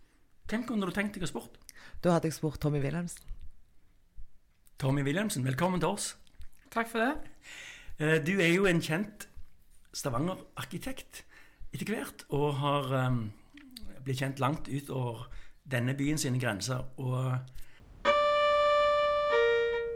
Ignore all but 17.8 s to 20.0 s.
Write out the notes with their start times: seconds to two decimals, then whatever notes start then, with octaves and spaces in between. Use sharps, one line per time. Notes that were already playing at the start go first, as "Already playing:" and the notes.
18.05 D5
19.30 A#4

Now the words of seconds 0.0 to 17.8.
Hvem kunne du tenkt deg å spurt? Da hadde jeg spurt Tommy Wilhelmsen. Tommy Wilhelmsen, velkommen til oss. Takk for det. Eh, du er jo en kjent Stavanger-arkitekt etter hvert, og har um, blitt kjent langt utover denne byen sine grenser. Og,